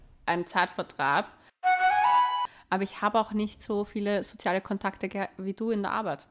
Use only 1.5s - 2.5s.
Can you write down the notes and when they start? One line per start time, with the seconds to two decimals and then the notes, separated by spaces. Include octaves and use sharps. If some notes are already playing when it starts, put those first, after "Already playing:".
1.64 F#5
1.78 F#5
1.90 G#5
2.04 B5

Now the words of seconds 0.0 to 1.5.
ein Zeitvertrag.